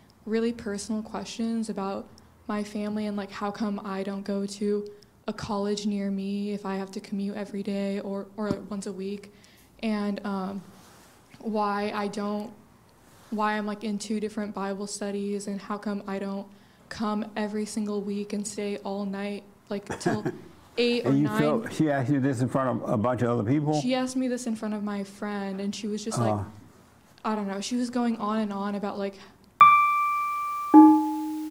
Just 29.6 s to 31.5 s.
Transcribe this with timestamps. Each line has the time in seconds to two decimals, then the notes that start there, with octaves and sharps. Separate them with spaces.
29.61 D6
30.74 D#4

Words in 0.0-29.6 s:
really personal questions about my family and like how come I don't go to a college near me if I have to commute every day or, or once a week, and um, why I don't, why I'm like in two different Bible studies, and how come I don't come every single week and stay all night like till eight or nine. felt, she asked you this in front of a bunch of other people? She asked me this in front of my friend, and she was just like, Uh, I don't know. She was going on and on about like